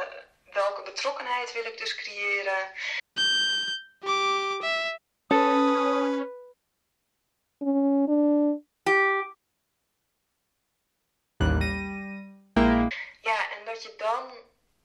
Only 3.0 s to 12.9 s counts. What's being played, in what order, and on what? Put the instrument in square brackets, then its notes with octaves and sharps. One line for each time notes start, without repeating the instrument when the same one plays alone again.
[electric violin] G6
G4 D6
E5
[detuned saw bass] C#4 [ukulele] A4 [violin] B4 [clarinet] D#6
[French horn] C#4
D4
[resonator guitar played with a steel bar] G4
[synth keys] A1 D#2 G3 F#6
G3 A#6 D#7
A#1 G#3 A#3 E4 G5